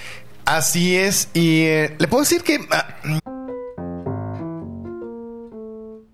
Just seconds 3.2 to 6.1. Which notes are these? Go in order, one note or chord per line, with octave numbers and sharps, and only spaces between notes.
C4
B4
F2
G#1
E3
F#1
F4
A#3
A3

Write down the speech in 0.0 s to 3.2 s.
Así es, y eh, le puedo decir que a,